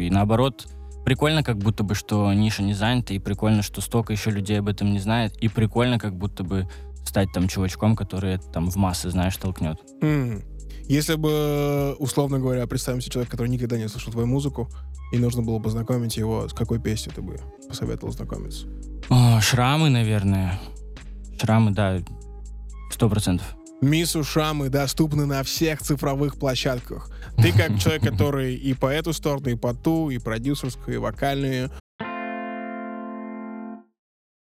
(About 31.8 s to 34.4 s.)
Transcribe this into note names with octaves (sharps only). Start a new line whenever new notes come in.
A3 C4 F4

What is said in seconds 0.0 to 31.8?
И наоборот, прикольно, как будто бы, что ниша не занята, и прикольно, что столько еще людей об этом не знает, и прикольно, как будто бы стать там чувачком, который это там в массы, знаешь, толкнет. М. Если бы, условно говоря, представим себе человека, который никогда не слышал твою музыку, и нужно было бы знакомить его, с какой песней ты бы посоветовал знакомиться? О, шрамы, наверное. Шрамы, да, сто процентов. Мисс Шамы доступны на всех цифровых площадках. Ты как человек, который и по эту сторону, и по ту, и продюсерскую, и вокальную